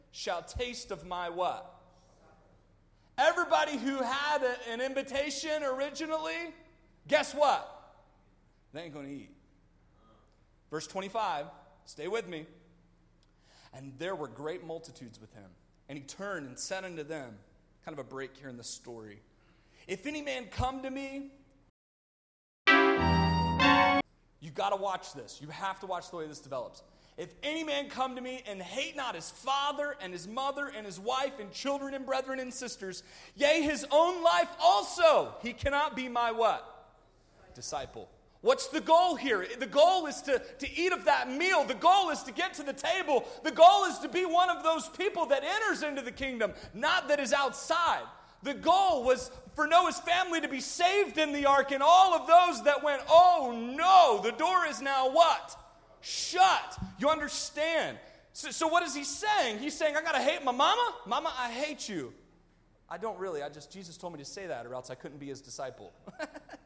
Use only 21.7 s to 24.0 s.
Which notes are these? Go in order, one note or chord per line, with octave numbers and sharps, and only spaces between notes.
C#4 E4 F4 G4
E2 G2 A#5
C#4 C5 F#5 A5 A#5 C#6